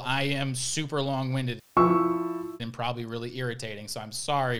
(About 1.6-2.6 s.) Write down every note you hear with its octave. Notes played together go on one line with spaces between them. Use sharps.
F3 E4 C#6 E6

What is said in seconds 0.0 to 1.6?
I am super long winded